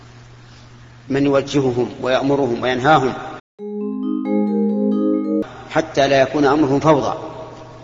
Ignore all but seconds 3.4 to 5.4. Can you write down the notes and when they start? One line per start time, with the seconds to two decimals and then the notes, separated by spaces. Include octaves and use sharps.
3.59 G#3 G#4
3.81 C4
3.92 G#4
4.03 D#4
4.25 G#3 G#4 C5
4.47 G#3 G4 A#4
4.69 C4 G#4 C5
4.91 D#4 G#4 C5
5.14 G#3
5.24 A#4 C#5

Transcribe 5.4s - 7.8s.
حتى لا يكون أمرهم فوضى.